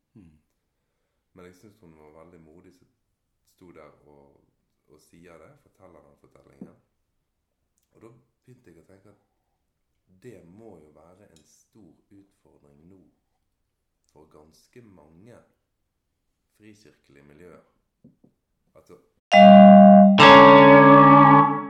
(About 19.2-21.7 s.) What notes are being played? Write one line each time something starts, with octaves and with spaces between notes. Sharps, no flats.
G3 D#5 F5
D3 G#3 C#4 A#5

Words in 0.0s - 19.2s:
Mm. mm. Men jeg syns hun var veldig modig som sto der og, og sier det, forteller den fortellingen. Og da begynte jeg å tenke at det må jo være en stor utfordring nå for ganske mange frikirkelige miljøer. Altså